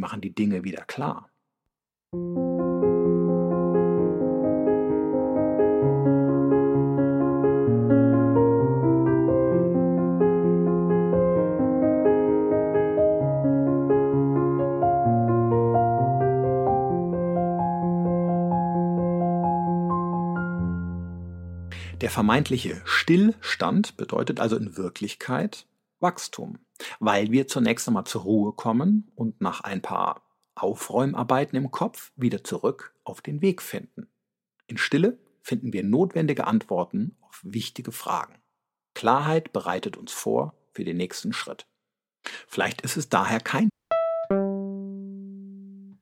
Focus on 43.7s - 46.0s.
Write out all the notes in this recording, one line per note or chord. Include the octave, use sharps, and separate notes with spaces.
E5
G3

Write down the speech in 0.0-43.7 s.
machen die Dinge wieder klar. Der vermeintliche Stillstand bedeutet also in Wirklichkeit Wachstum, weil wir zunächst einmal zur Ruhe kommen und nach ein paar Aufräumarbeiten im Kopf wieder zurück auf den Weg finden. In Stille finden wir notwendige Antworten auf wichtige Fragen. Klarheit bereitet uns vor für den nächsten Schritt. Vielleicht ist es daher kein